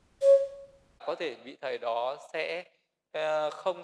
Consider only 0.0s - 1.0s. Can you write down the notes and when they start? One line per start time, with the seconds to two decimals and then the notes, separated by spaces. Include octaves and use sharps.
0.22 C#5